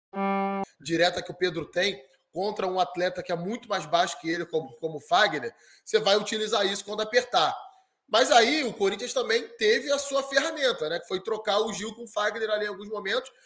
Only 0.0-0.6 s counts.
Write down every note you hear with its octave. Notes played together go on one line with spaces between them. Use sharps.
G3